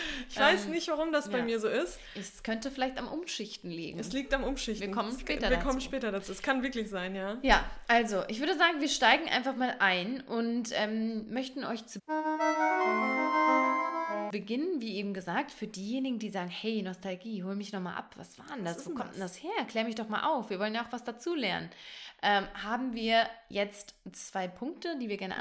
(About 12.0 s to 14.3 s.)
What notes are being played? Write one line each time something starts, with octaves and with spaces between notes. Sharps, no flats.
D#4
D#4
D#4 E5
D#4
F#5
F#4
C6
A3
C4
D#4
D#4
C4
E4
E4
E4
G#3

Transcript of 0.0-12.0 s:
Ich ähm, weiß nicht, warum das ja. bei mir so ist. Es könnte vielleicht am Umschichten liegen. Es liegt am Umschichten. Wir kommen später Wir dazu. kommen später dazu. Es kann wirklich sein, ja. Ja, also ich würde sagen, wir steigen einfach mal ein und ähm, möchten euch zu